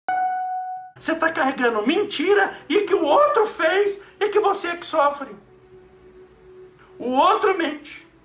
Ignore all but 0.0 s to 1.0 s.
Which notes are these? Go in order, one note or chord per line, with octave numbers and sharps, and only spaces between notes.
F#5